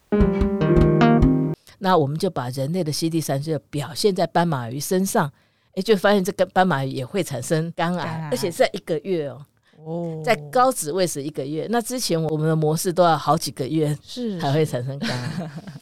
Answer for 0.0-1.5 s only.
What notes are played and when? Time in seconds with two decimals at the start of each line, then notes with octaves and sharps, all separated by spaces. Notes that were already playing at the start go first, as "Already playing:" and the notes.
0.12 G#3
0.20 F3 G3
0.41 G#3
0.61 D#3 G3
0.68 F3
0.76 D#3 G3
0.81 G#3
1.01 A#3
1.22 C4